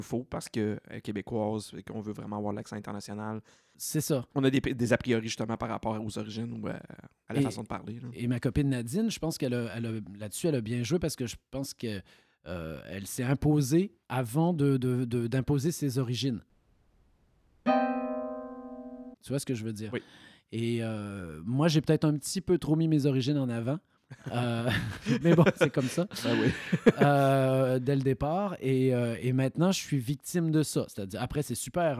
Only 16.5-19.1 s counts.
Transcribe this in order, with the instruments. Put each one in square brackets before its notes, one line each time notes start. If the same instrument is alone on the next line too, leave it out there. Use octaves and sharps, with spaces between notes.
[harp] B3 C4 D#5 E5 G5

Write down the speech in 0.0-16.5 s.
faut parce qu'elle est québécoise et qu'on veut vraiment avoir l'accent international. C'est ça. On a des, des a priori justement par rapport aux origines ou à, à la Et- façon de parler. là. Et ma copine Nadine, je pense qu'elle a, là-dessus, elle a bien joué parce que je pense que euh, elle s'est imposée avant de, de- de- d'imposer ses origines.